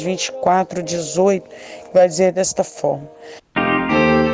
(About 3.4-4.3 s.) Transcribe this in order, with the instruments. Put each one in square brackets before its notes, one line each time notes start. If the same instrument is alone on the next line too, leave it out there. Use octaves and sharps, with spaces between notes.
[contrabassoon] F1 [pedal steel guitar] D#4 F4 G4
[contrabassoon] D#2 [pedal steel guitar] G4 [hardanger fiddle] A4 C5